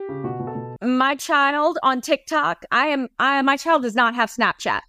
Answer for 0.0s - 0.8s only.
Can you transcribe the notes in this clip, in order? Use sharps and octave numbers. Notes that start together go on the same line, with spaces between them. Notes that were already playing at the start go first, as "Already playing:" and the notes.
Already playing: G4
C#3
B2 F#4
B2
A4
B2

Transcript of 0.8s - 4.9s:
My child on TikTok, I am, I, my child does not have Snapchat.